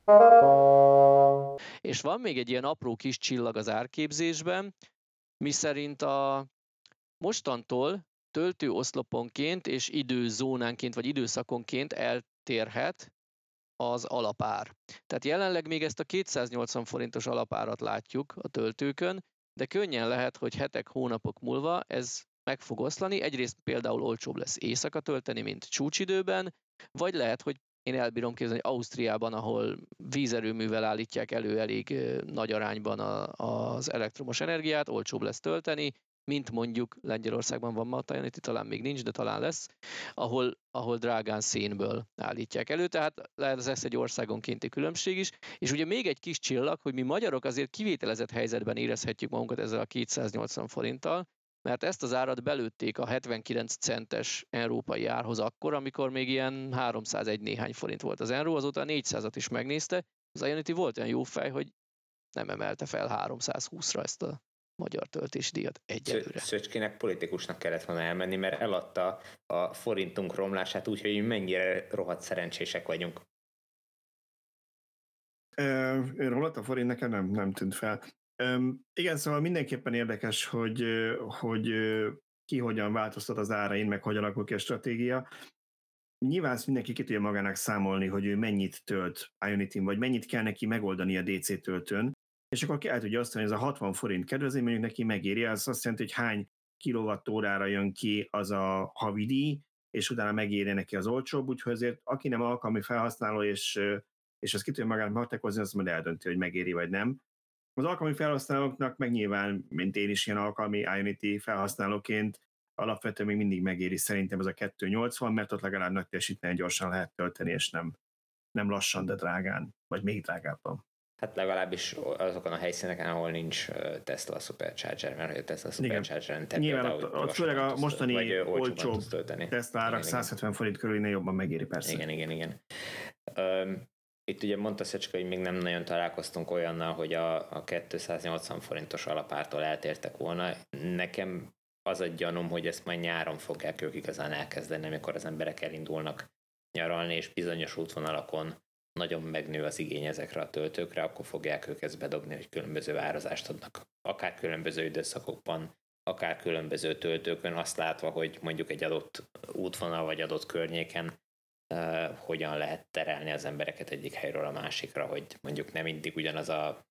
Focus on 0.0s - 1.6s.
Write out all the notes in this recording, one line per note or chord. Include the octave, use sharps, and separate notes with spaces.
G#3
A#3
A#3
C#3